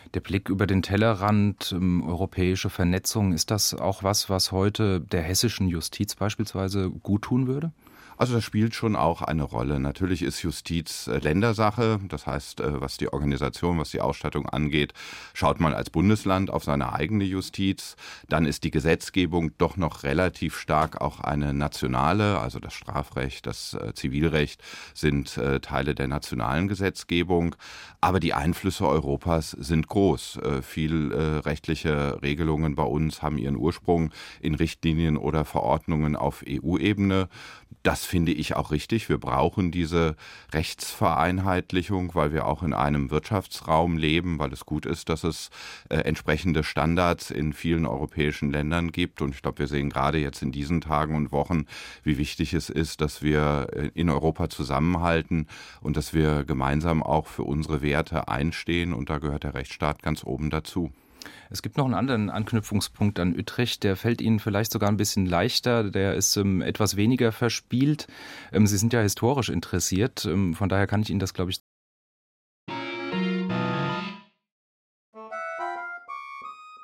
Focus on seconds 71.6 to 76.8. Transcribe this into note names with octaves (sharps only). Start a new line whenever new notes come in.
C#4 E4 F4 A#5
C#4
F#3 F4 A#4
B2 D#3 E3 F4 D#5 A5
C#3 F3 G#6
G#3 B5
A3
E5 F#5
F4 G5 B5
F5
C#6 D6
D#6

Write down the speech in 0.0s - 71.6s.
Der Blick über den Tellerrand, ähm, europäische Vernetzung, ist das auch was, was heute der hessischen Justiz beispielsweise gut tun würde? Also das spielt schon auch eine Rolle. Natürlich ist Justiz äh, Ländersache. Das heißt, äh, was die Organisation, was die Ausstattung angeht, schaut man als Bundesland auf seine eigene Justiz. Dann ist die Gesetzgebung doch noch relativ stark auch eine nationale. Also das Strafrecht, das äh, Zivilrecht sind Teile der nationalen Gesetzgebung. Aber die Einflüsse Europas sind groß. Viel rechtliche Regelungen bei uns haben ihren Ursprung in Richtlinien oder Verordnungen auf EU-Ebene. Das finde ich auch richtig. Wir brauchen diese Rechtsvereinheitlichung, weil wir auch in einem Wirtschaftsraum leben, weil es gut ist, dass es äh, entsprechende Standards in vielen europäischen Ländern gibt. Und ich glaube, wir sehen gerade jetzt in diesen Tagen und Wochen, wie wichtig es ist, dass wir äh, in Europa zusammenhalten und dass wir gemeinsam auch für unsere Werte einstehen. Und da gehört der Rechtsstaat ganz oben dazu. Es gibt noch einen anderen Anknüpfungspunkt an Utrecht, der fällt Ihnen vielleicht sogar ein bisschen leichter, der ist ähm, etwas weniger verspielt. Ähm, Sie sind ja historisch interessiert, ähm, von daher kann ich Ihnen das, glaube ich,